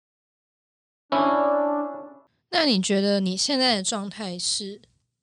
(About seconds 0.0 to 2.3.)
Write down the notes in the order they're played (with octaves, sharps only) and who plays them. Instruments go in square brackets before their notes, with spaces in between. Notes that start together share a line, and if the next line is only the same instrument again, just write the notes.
[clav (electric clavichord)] C#4 E4 [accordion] D4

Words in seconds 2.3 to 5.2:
那你觉得你现在的状态是